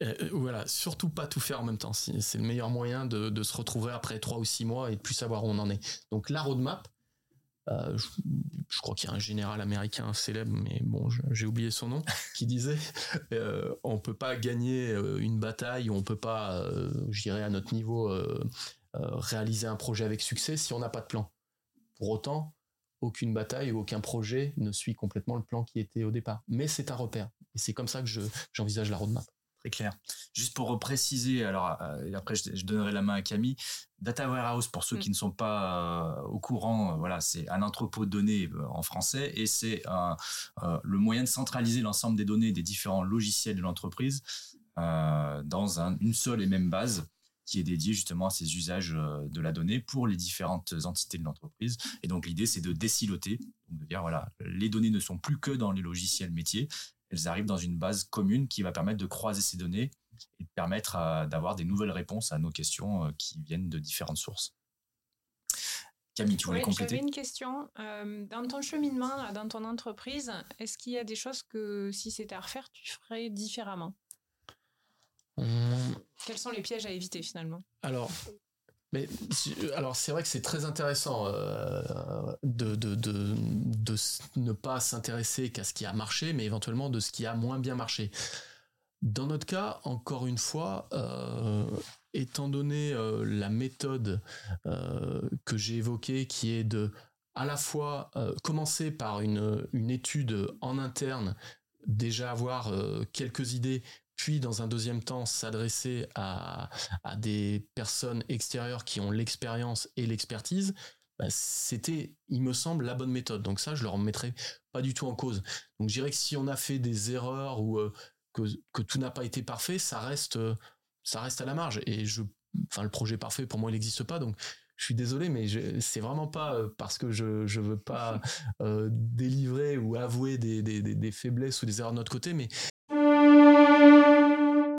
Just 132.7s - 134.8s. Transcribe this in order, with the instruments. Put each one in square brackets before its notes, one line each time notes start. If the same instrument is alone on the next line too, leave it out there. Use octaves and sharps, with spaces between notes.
[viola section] D4